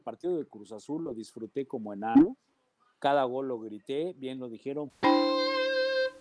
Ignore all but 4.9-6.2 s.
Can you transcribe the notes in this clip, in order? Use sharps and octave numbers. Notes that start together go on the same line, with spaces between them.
D4 E4 C5 G5